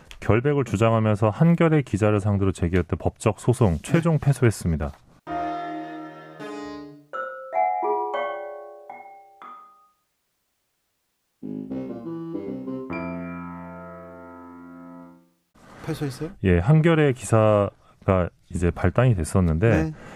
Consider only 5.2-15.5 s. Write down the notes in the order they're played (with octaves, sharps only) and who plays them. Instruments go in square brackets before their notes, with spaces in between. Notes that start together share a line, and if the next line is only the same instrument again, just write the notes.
[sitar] D#2 [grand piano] D#4 F4
[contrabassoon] D3 [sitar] G#3
[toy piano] C5 E6
E5 F#5 G#5
F4 G#4
C#5 D5 F5 G5 C#6
G5
D#6
[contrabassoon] G#1
C2
A#2
E3
G2
C2
C3
[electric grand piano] F2 E4 D7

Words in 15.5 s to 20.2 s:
패소했어요? 예, 한겨레 기사가 이제 발단이 됐었는데 네.